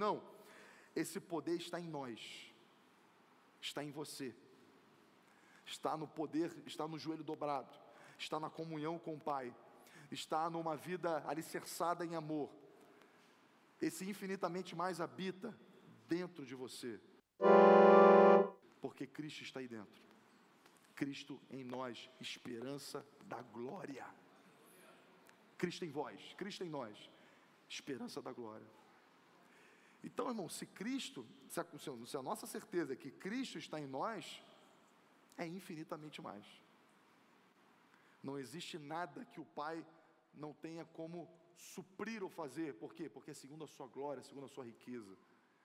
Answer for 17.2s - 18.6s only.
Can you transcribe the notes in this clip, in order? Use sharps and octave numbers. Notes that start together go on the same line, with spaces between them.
F#3 G#3 F4 G4 B4 D5